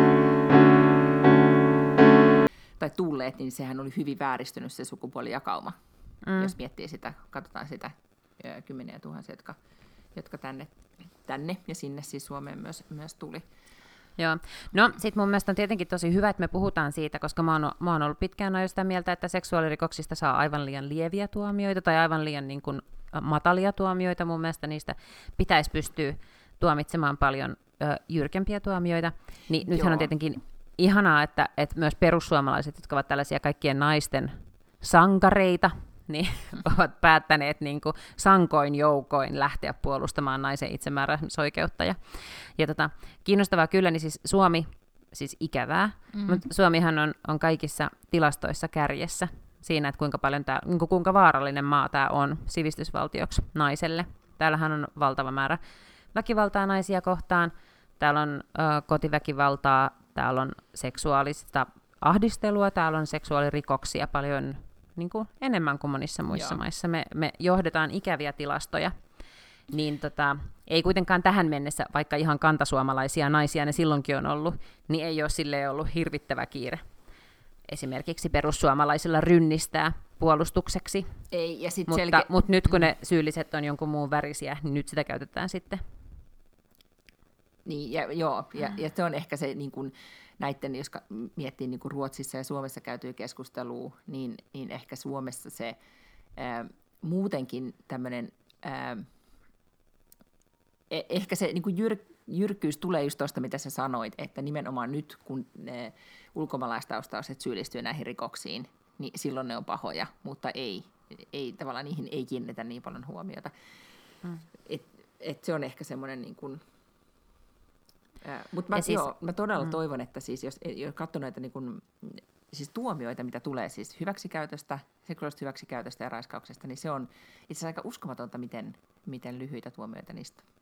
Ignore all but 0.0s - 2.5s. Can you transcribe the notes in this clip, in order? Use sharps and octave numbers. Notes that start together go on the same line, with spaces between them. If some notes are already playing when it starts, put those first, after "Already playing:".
Already playing: D3 A3 C#4 F#4
D3 A3 C#4 F#4
D3 A3 C#4 F#4
D3 A3 C#4 F#4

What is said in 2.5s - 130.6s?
tai tulleet, niin sehän oli hyvin vääristynyt se sukupuolijakauma. Mm. Jos miettii sitä, katsotaan sitä kymmeniä tuhansia, jotka, jotka tänne, tänne ja sinne siis Suomeen myös, myös tuli. Joo. No sitten mun mielestä on tietenkin tosi hyvä, että me puhutaan siitä, koska mä oon, mä oon ollut pitkään ajan sitä mieltä, että seksuaalirikoksista saa aivan liian lieviä tuomioita tai aivan liian niin kuin, matalia tuomioita. Mun mielestä niistä pitäisi pystyä tuomitsemaan paljon ö, jyrkempiä tuomioita. Niin nythän Joo. on tietenkin ihanaa, että, että myös perussuomalaiset, jotka ovat tällaisia kaikkien naisten sankareita, niin ovat päättäneet niin kuin sankoin joukoin lähteä puolustamaan naisen itsemääräämisoikeutta. Ja, ja tota, kiinnostavaa kyllä, niin siis Suomi, siis ikävää, mm. mutta Suomihan on, on kaikissa tilastoissa kärjessä siinä, että kuinka, paljon tää, niin kuin kuinka vaarallinen maa tämä on sivistysvaltioksi naiselle. Täällähän on valtava määrä väkivaltaa naisia kohtaan, täällä on ö, kotiväkivaltaa, täällä on seksuaalista ahdistelua, täällä on seksuaalirikoksia paljon niin kuin enemmän kuin monissa muissa Joo. maissa. Me, me johdetaan ikäviä tilastoja, niin tota, ei kuitenkaan tähän mennessä, vaikka ihan kantasuomalaisia naisia ne silloinkin on ollut, niin ei ole sille ollut hirvittävä kiire esimerkiksi perussuomalaisilla rynnistää puolustukseksi. Ei, ja sit mutta, selke... mutta nyt kun ne syylliset on jonkun muun värisiä, niin nyt sitä käytetään sitten. Niin, ja, joo, ja, ja se on ehkä se niin kuin, näiden, jos miettii niin kuin Ruotsissa ja Suomessa käytyy keskustelua, niin, niin ehkä Suomessa se ää, muutenkin tämmöinen, ää, e, ehkä se niin kuin jyr, jyrkkyys tulee just tuosta, mitä sä sanoit, että nimenomaan nyt, kun ne ulkomaalaistaustaiset syyllistyy näihin rikoksiin, niin silloin ne on pahoja, mutta ei, ei tavallaan niihin ei kiinnitä niin paljon huomiota. Mm. Et, et se on ehkä semmoinen niin kuin, mutta mä, siis, joo, mä todella mm. toivon, että siis jos, jos katsoo näitä niin kun, siis tuomioita, mitä tulee siis hyväksikäytöstä, seksuaalista hyväksikäytöstä ja raiskauksesta, niin se on itse asiassa aika uskomatonta, miten, miten lyhyitä tuomioita niistä